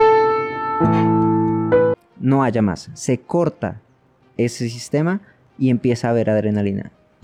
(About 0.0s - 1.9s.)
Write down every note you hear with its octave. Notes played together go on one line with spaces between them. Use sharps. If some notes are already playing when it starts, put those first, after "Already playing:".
Already playing: A4
A2 E3
B4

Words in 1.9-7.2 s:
no haya más. Se corta ese sistema y empieza a haber adrenalina.